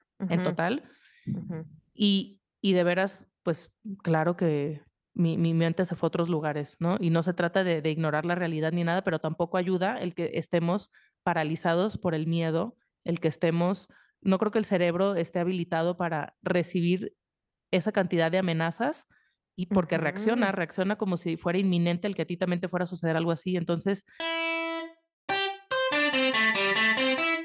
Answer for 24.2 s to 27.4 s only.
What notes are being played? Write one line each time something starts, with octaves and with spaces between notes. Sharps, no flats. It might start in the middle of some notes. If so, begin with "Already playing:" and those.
Already playing: E4
G4
C5
D4
C4
A3
G3
A3
C4
E4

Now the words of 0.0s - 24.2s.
en total. y, y de veras, pues claro que mi, mi, mente se fue a otros lugares, ¿no? Y no se trata de, de, ignorar la realidad ni nada, pero tampoco ayuda el que estemos paralizados por el miedo, el que estemos, no creo que el cerebro esté habilitado para recibir esa cantidad de amenazas y porque reacciona, reacciona como si fuera inminente el que a ti también te fuera a suceder algo así, entonces